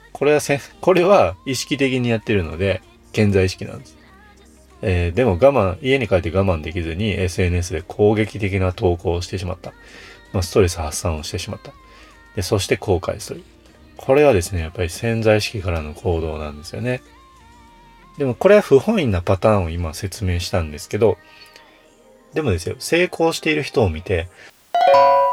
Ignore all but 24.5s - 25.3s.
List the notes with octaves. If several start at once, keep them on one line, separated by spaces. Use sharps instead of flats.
F5
F#5
C#5
B5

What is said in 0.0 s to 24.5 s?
これはせ、 これは意識的にやってるので、潜在意識なんです。えー、でも我慢、家に帰って我慢できずに SNS で攻撃的な投稿をしてしまった。まあ、ストレス発散をしてしまった。で、そして後悔する。これはですね、やっぱり潜在意識からの行動なんですよね。でもこれは不本意なパターンを今説明したんですけど、でもですよ、成功している人を見て、